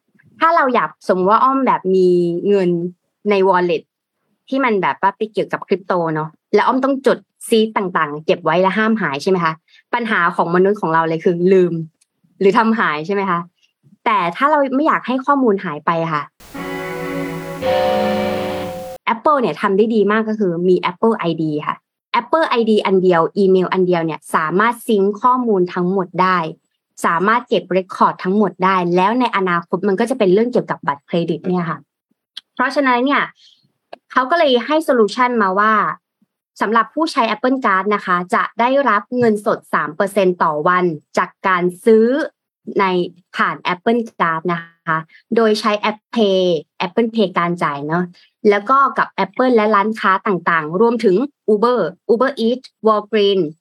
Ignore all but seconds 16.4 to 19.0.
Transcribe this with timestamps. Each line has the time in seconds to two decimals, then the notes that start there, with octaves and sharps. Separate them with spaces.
16.54 E3 F#3 C#4 B4
17.62 G2 F#3 G#3 A#4 C5 D5 F#5